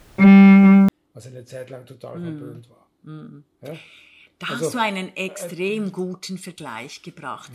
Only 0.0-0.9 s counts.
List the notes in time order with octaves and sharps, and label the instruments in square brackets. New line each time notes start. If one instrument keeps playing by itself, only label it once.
[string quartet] G3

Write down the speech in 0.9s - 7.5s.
was eine Zeit lang total mhm. verböhnt war? Mhm. Ja? Da also, hast du einen extrem äh, guten Vergleich gebracht.